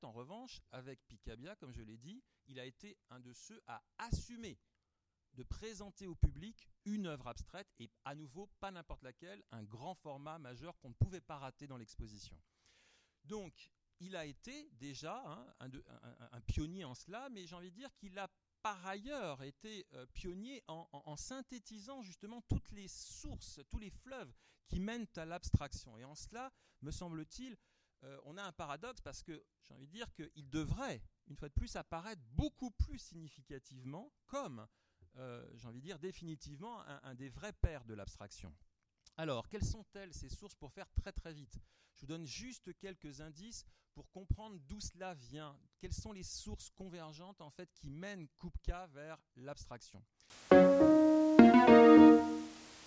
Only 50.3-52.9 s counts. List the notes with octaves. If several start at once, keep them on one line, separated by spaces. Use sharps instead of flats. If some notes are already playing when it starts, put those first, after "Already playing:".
F#3 C#4
D#4
A#3 F4
B3
A#3 D#4
A#3